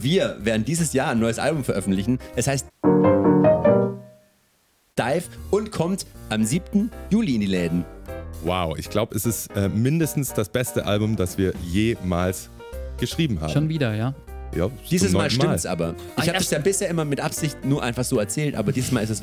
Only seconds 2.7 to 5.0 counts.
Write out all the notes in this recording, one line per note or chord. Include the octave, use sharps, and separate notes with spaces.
D3 F#3 A#3
G2 C5
D3 F#3 A#3
E1 D#5
B2 G3 A#3 D5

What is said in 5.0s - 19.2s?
Dive und kommt am 7. Juli in die Läden. Wow, ich glaube, es ist äh, mindestens das beste Album, das wir jemals geschrieben haben. Schon wieder, ja. Ja, dieses Mal stimmt's aber. Ich habe es ja bisher immer mit Absicht nur einfach so erzählt, aber dieses Mal ist es